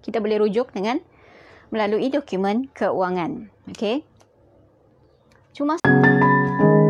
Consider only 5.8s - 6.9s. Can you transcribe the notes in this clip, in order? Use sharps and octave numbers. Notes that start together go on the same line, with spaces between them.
C#3 F#3 B3 G#6
A6
B5
D#3 G#3 C#4